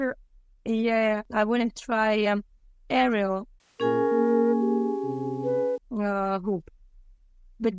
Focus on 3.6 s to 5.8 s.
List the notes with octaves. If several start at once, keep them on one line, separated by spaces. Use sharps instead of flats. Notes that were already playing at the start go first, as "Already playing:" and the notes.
A#2 C#4 G#4 A#4 G#5
A#3
G4
C3
B4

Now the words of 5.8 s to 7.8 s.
uh, hoop. But